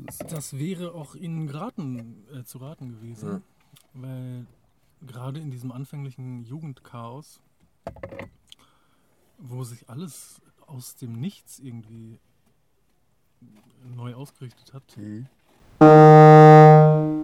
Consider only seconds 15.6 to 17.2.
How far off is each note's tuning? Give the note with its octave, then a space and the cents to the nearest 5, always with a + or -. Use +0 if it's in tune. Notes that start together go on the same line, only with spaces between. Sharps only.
D#3 -20